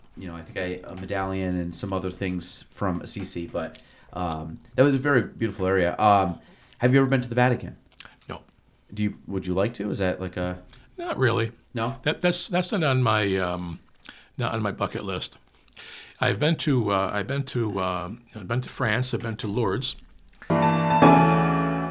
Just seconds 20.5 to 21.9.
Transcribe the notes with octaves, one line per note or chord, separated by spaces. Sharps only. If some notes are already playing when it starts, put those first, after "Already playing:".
Already playing: G2 E3 G3 A#3
A5
A5
D2 C#3 E3 A3 G#5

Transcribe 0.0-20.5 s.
you know I think I a medallion and some other things from Assisi, but um, that was a very beautiful area. Um, have you ever been to the Vatican? No, Do you would you like to? Is that like a not really. no? That, that's that's not on my um, not on my bucket list. I've been to uh, I've been to uh, I've been to France. I've been to Lourdes,